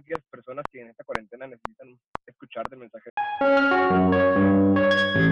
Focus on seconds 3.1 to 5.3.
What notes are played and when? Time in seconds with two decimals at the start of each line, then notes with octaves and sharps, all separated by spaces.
3.17 G#5
3.41 C#4
3.57 F6
3.71 F#4
3.90 F#2
4.12 C#5
4.36 G2
4.76 C#5
4.91 G#6
5.15 A1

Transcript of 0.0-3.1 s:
a aquellas personas que en esta cuarentena necesitan escuchar el mensaje